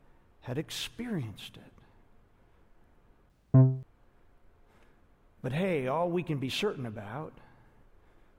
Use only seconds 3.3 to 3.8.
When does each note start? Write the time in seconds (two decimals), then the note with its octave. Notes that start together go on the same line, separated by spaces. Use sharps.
3.54 C3